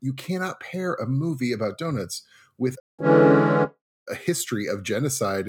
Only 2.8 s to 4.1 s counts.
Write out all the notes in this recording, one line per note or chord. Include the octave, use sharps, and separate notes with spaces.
D3 E3 G#3 C#4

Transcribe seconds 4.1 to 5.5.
a history of genocide